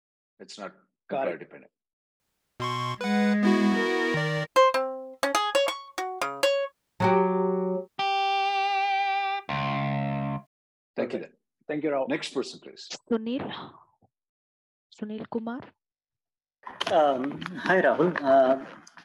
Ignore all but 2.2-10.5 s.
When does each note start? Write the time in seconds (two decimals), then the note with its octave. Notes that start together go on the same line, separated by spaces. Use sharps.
2.60 B2 C6 C#6
3.01 G#3 B4 F#5
3.43 B3 E4 F#4
3.75 A#4
4.14 D#3 D5
4.56 C5
4.74 C4
5.23 C#4
5.35 G#4
5.55 C#5
5.68 C#6
5.98 F#4
6.21 C#3
6.43 C#5
7.00 F#3 F#4 G4
7.99 G4
9.49 C#2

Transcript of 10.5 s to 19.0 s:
Thank you Okay. then. Thank you, Rahul. Next person, please. Sunil. Sunil Kumar. Um, hi, Rahul. Uh,